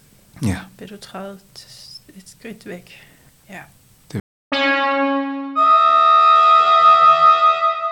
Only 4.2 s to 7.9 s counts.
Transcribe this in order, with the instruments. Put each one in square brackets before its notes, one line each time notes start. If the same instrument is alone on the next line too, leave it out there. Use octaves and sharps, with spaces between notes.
[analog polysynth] C#4
[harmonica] E5 D#6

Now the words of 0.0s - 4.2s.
Ja, Vil du træde et skridt væk? Ja. det